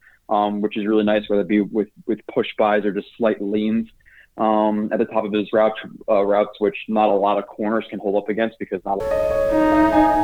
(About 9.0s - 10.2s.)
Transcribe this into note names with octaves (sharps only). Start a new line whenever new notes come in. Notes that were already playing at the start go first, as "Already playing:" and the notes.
Already playing: A4 C#5
D#5
C#5
D#4 D#5
E5
G#5